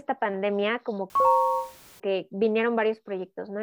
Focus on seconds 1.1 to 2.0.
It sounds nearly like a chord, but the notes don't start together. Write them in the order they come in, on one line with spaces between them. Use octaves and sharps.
C#6 C5 A#5